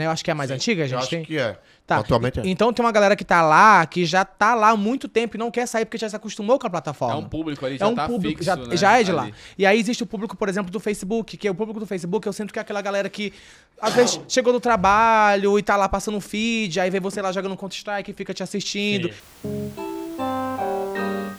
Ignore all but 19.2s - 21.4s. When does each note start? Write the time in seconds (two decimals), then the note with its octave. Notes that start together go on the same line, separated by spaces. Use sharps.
19.44 F#2 C#3 G#3
19.77 E4 G4 A5
20.19 G2 C4 D5 A5
20.58 D#2 G3 C#5 F#5 G5
20.95 G2 C#3 A#3 D#6 G6 A#6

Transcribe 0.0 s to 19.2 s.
né? Eu acho que é a mais antiga, a eu gente acho tem. que é. Tá. Atualmente é. Então tem uma galera que tá lá, que já tá lá há muito tempo e não quer sair porque já se acostumou com a plataforma. É um público ali, É já um tá público, fixo, já, né, já é de lá. ali. E aí existe o público, por exemplo, do Facebook, que é o público do Facebook, eu sinto que é aquela galera que às vezes chegou do trabalho e tá lá passando um feed, aí vê você lá jogando Counter-Strike, fica te assistindo, Sim.